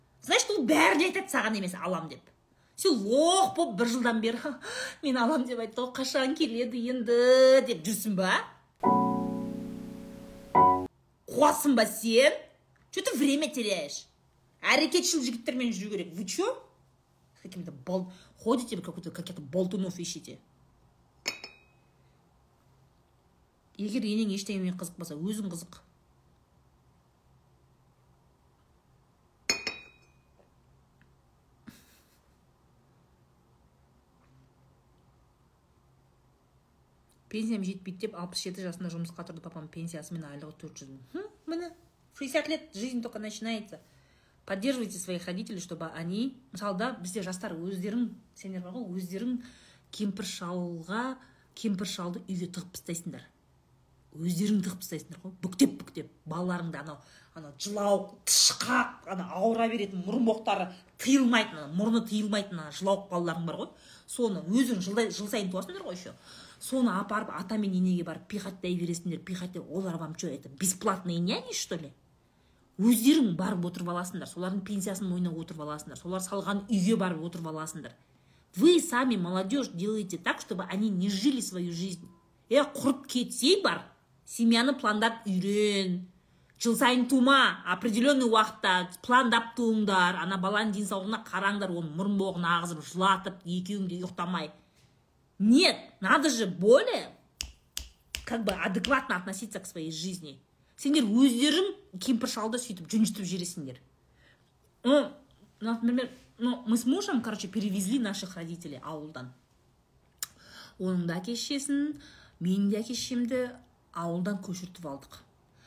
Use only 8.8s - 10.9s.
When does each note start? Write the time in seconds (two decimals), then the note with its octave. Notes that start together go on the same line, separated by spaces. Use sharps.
8.83 B2 F#3 A3 C#4 F#5 B5
10.55 F#2 F#3 C#4 F#5 B5